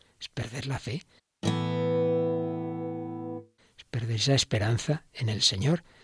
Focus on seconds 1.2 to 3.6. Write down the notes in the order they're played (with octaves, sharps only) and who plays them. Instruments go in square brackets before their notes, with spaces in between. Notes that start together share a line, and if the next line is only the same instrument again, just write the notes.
[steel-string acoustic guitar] A2 E3 B3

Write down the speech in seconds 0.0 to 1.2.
es perder la fe,